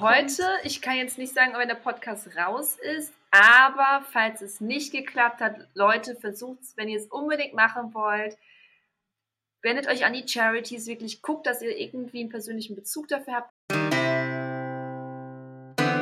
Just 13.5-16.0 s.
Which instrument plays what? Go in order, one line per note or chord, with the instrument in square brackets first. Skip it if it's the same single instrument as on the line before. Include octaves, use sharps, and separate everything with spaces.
[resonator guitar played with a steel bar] D#3 G3
C3 C4 E4
D3 E3 B3 C4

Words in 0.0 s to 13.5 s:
heute, ich kann jetzt nicht sagen, wenn der Podcast raus ist, aber falls es nicht geklappt hat, Leute, versucht es, wenn ihr es unbedingt machen wollt, wendet euch an die Charities, wirklich guckt, dass ihr irgendwie einen persönlichen Bezug dafür habt,